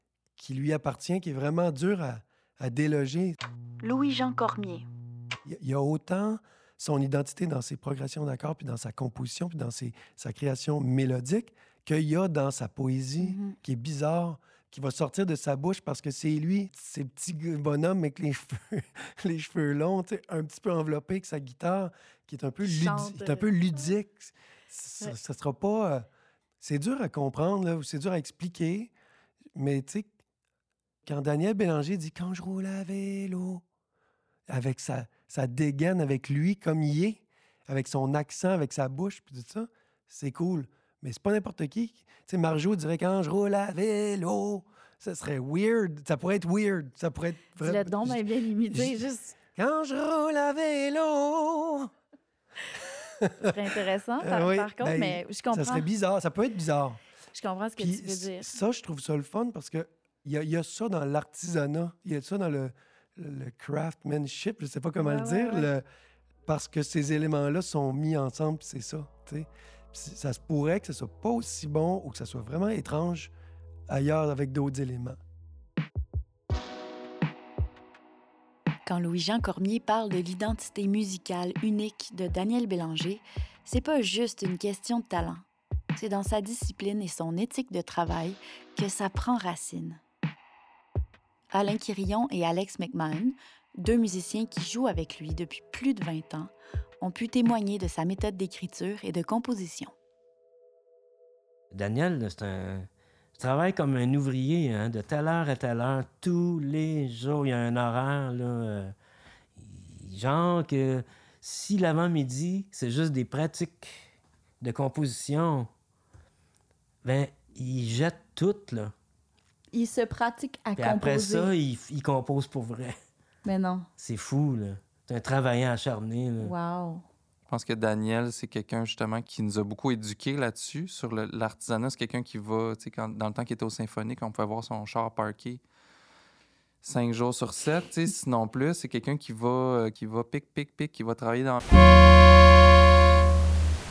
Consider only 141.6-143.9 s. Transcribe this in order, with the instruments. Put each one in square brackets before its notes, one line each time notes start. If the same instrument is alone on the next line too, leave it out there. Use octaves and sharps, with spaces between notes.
[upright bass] D#2 F#3 [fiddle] F4 C#5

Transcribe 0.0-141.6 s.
qui lui appartient, qui est vraiment dure à, à déloger. Louis-Jean Cormier. Il y a- il y a autant son identité dans ses progressions d'accords, puis dans sa composition, puis dans ses- sa création mélodique, qu'il y a dans sa poésie, qui est bizarre, qui va sortir de sa bouche parce que c'est lui, ces petits bonhommes avec les cheveux, les cheveux longs, un petit peu enveloppé avec sa guitare, qui est un peu, ludi- Chante, est un peu ludique. Ça sera pas... euh, c'est dur à comprendre, c'est dur à expliquer, mais tu sais, quand Daniel Bélanger dit Quand je roule à vélo, avec sa, sa dégaine, avec lui comme il est, avec son accent, avec sa bouche, puis tout ça, c'est cool. Mais c'est pas n'importe qui. Tu sais, Marjo dirait Quand je roule à vélo, ça serait weird. Ça pourrait être weird. Ça pourrait être Tu l'as donc bien bien limité, juste. Quand je roule à vélo. C'est intéressant, par, oui, par contre, ben, mais je comprends. Ça serait bizarre. Ça peut être bizarre. Je comprends ce que Puis tu veux dire. Ça, je trouve ça le fun parce que il y, a- il y a ça dans l'artisanat. Il y a ça dans le, le, le craftsmanship, je sais pas comment Ouais, le dire, ouais. le- parce que ces éléments-là sont mis ensemble, c'est ça. tu sais. Ça se pourrait que ce soit pas aussi bon ou que ça soit vraiment étrange ailleurs avec d'autres éléments. Quand Louis-Jean Cormier parle de l'identité musicale unique de Daniel Bélanger, c'est pas juste une question de talent. C'est dans sa discipline et son éthique de travail que ça prend racine. Alain Quirillon et Alex McMahon, deux musiciens qui jouent avec lui depuis plus de 20 ans, ont pu témoigner de sa méthode d'écriture et de composition. Daniel, c'est un. Il travaille comme un ouvrier, hein, de telle heure à telle heure, tous les jours. Il y a un horaire, là. euh, genre que si l'avant-midi, c'est juste des pratiques de composition, ben, il jette tout, là. Il se pratique à Puis après ça, il, il compose pour vrai. Mais non. C'est fou, là. C'est un travaillant acharné, là. Wow. Je pense que Daniel, c'est quelqu'un justement qui nous a beaucoup éduqués là-dessus. Sur le- l'artisanat, c'est quelqu'un qui va, tu sais, quand- dans le temps qu'il était au symphonique, on pouvait voir son char parké cinq jours sur sept, tu sais, sinon plus. C'est quelqu'un qui va, euh, qui va pic, pic, pic, qui va travailler dans la